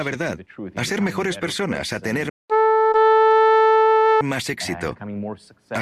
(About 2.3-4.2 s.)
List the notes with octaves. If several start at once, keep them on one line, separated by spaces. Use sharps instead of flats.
A4
A4